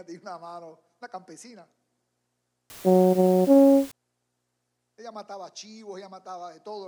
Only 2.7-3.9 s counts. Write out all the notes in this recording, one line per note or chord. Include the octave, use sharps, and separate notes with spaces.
F#3
F#3
C#4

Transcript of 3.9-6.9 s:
Ella mataba chivos, ella mataba de todo,